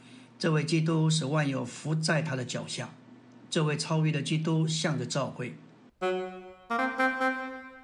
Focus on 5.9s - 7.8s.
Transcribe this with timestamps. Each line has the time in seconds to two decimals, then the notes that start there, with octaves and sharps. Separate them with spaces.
6.02 F#3
6.70 A#3
6.78 C4
6.99 C4
7.21 C4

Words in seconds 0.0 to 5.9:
这位基督使万有伏在他的脚下。这位超越的基督向着召会。